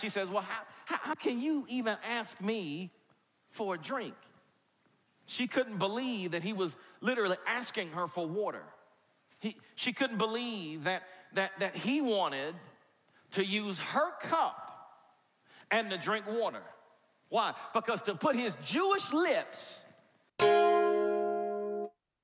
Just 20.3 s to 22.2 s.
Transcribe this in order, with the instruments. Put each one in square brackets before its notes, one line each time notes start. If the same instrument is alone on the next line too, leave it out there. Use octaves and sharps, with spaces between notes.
[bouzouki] G#3 F4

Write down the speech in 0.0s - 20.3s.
She says, Well, how, how can you even ask me for a drink? She couldn't believe that he was literally asking her for water. He, she couldn't believe that, that, that he wanted to use her cup and to drink water. Why? Because to put his Jewish lips